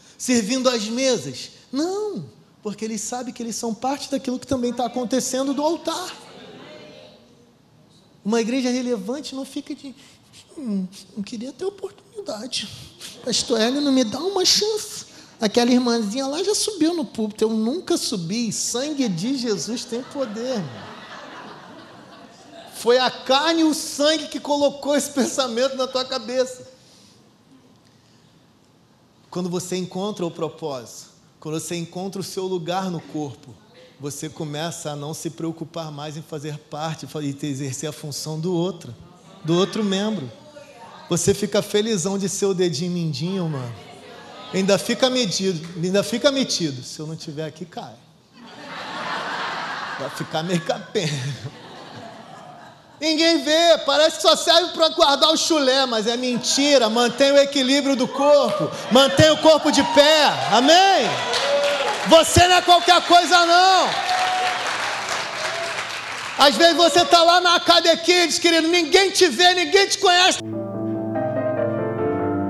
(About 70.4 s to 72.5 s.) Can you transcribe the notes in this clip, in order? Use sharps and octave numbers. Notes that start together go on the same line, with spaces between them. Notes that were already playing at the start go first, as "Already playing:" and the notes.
Already playing: A2
G3
A2
A2
C3 D#5 G5
C3 C5 D#5
A2 A#4 D5
F3 A4 C5
G2 F4 A4
G2 F4 A4